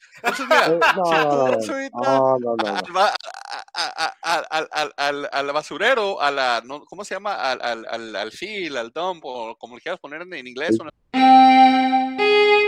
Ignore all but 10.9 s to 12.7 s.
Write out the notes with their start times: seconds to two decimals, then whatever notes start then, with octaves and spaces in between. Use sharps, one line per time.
11.13 C4 G5
12.19 G#4